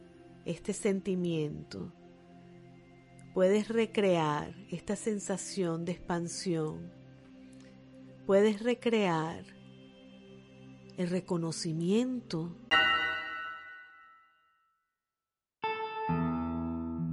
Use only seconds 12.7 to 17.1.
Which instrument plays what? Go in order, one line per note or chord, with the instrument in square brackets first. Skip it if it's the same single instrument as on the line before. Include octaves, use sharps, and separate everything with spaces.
[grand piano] E6 F#6 A#6 B6 F7
[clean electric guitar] A4
E2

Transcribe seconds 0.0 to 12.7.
este sentimiento, puedes recrear esta sensación de expansión, puedes recrear el reconocimiento